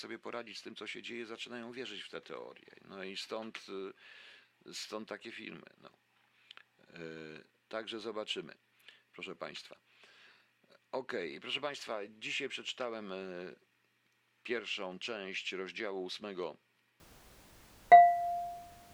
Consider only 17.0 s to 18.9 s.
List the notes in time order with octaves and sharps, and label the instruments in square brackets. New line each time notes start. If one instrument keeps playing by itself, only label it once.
[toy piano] F5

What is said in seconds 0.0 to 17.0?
sobie poradzić z tym, co się dzieje, zaczynają wierzyć w te teorie. No i stąd, y, stąd takie filmy. No. Y, Także zobaczymy, proszę Państwa. Okej, proszę Państwa, dzisiaj przeczytałem y, pierwszą część rozdziału ósmego